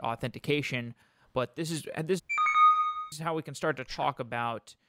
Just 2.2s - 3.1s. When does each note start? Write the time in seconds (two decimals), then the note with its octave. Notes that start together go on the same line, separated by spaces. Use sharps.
2.29 D7
2.38 D#6
2.46 C#7
2.55 D#6